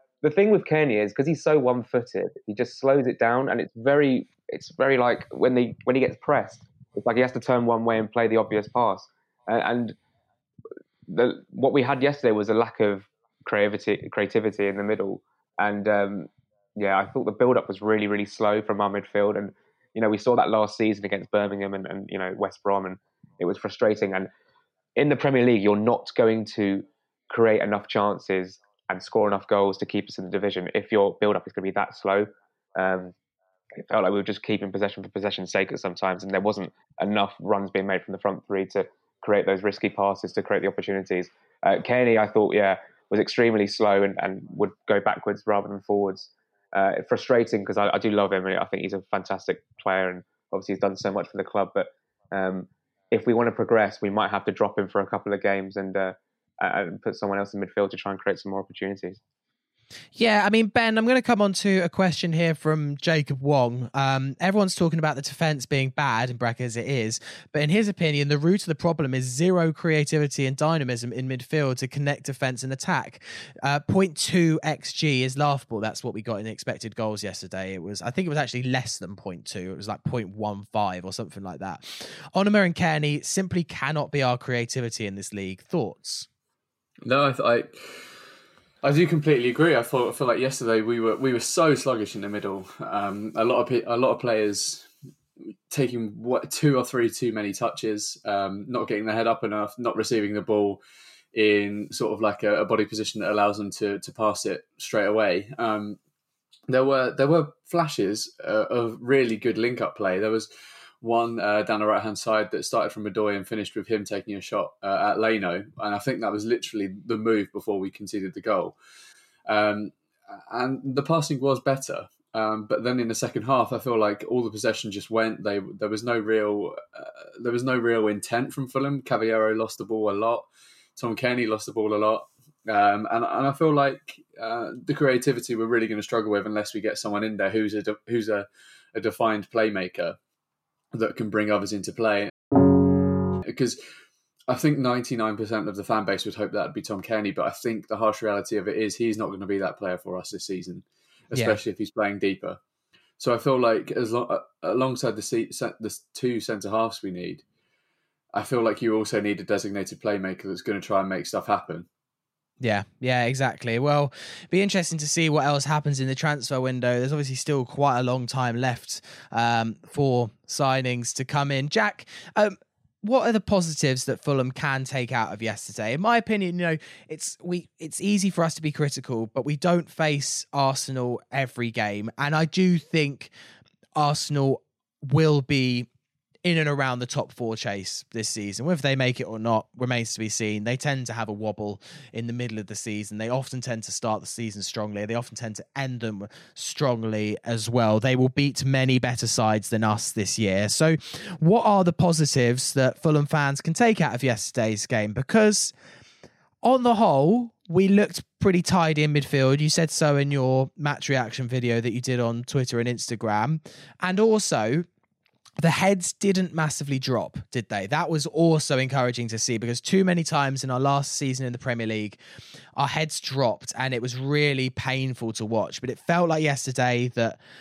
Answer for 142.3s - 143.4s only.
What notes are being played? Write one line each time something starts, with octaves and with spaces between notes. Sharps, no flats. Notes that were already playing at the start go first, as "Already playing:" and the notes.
F#2 C#3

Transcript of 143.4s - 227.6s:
Because I think 99% of the fan base would hope that would be Tom Cairney, but I think the harsh reality of it is he's not going to be that player for us this season, especially yeah. if he's playing deeper. So I feel like as long, uh, alongside the, the two centre halves we need, I feel like you also need a designated playmaker that's going to try and make stuff happen. Yeah, yeah, exactly. Well, be interesting to see what else happens in the transfer window. There's obviously still quite a long time left um, for signings to come in. Jack, um, what are the positives that Fulham can take out of yesterday? In my opinion, you know, it's we it's easy for us to be critical, but we don't face Arsenal every game, and I do think Arsenal will be in and around the top four chase this season. Whether they make it or not remains to be seen. They tend to have a wobble in the middle of the season. They often tend to start the season strongly. They often tend to end them strongly as well. They will beat many better sides than us this year. So, what are the positives that Fulham fans can take out of yesterday's game? Because on the whole, we looked pretty tidy in midfield. You said so in your match reaction video that you did on Twitter and Instagram. And also, the heads didn't massively drop, did they? That was also encouraging to see because too many times in our last season in the Premier League, our heads dropped and it was really painful to watch. But it felt like yesterday that